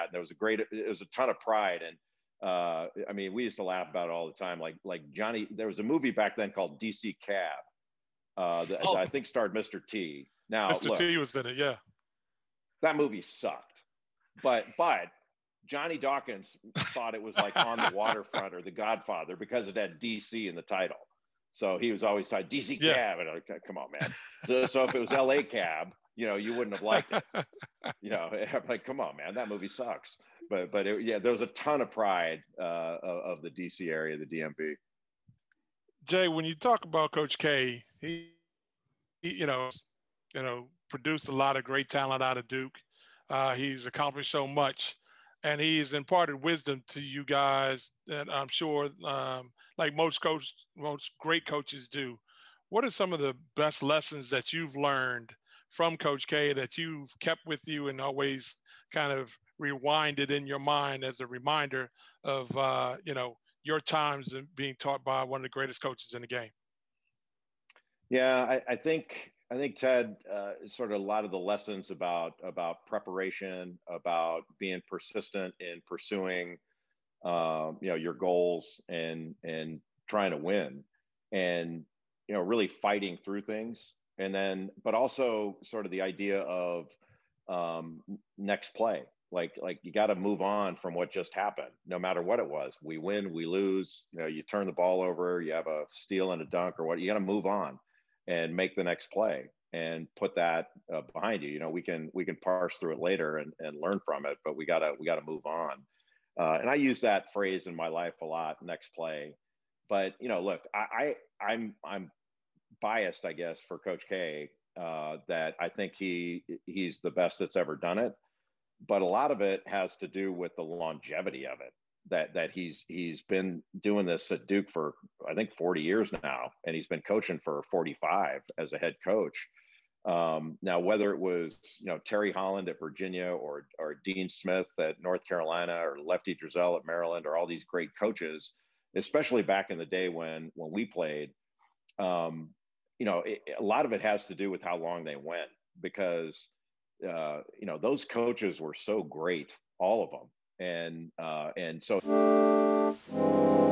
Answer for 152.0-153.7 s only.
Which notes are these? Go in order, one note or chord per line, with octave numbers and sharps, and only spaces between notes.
A3 D4 G4
G2 E3 G#3 C4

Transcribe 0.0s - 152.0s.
And there was a great, it was a ton of pride. And uh, I mean, we used to laugh about it all the time. Like like Johnny, there was a movie back then called DC Cab uh, that oh. I think starred Mr. T. Now, Mr. Look, T was in it, yeah. That movie sucked, but but Johnny Dawkins thought it was like on the waterfront or The Godfather because it had DC in the title. So he was always tied DC yeah. Cab, and like, come on, man. So, so if it was L.A. Cab, you know, you wouldn't have liked it. you know, I'm like, come on, man, that movie sucks. But but it, yeah, there was a ton of pride uh, of, of the DC area, the DMV. Jay, when you talk about Coach K, he, he you know, you know, produced a lot of great talent out of Duke. Uh, he's accomplished so much, and he's imparted wisdom to you guys that I'm sure, um, like most coach, most great coaches do. What are some of the best lessons that you've learned from Coach K that you've kept with you and always kind of rewinded in your mind as a reminder of uh, you know your times and being taught by one of the greatest coaches in the game? Yeah, I, I think I think Ted, uh, sort of a lot of the lessons about about preparation, about being persistent in pursuing, um, you know, your goals and and trying to win, and you know, really fighting through things, and then, but also sort of the idea of um, next play, like like you got to move on from what just happened, no matter what it was. We win, we lose. You know, you turn the ball over, you have a steal and a dunk, or what. You got to move on and make the next play and put that uh, behind you. You know, we can we can parse through it later and, and learn from it, but we gotta we gotta move on. Uh, and I use that phrase in my life a lot. Next play, but you know, look, I, I I'm I'm biased, I guess, for Coach K. Uh, that I think he he's the best that's ever done it, but a lot of it has to do with the longevity of it that that he's he's been doing this at Duke for I think 40 years now, and he's been coaching for 45 as a head coach. Um, now, whether it was you know Terry Holland at Virginia or or Dean Smith at North Carolina or Lefty Driesell at Maryland or all these great coaches, especially back in the day when when we played, um, you know, it, a lot of it has to do with how long they went because uh, you know those coaches were so great, all of them and uh, and so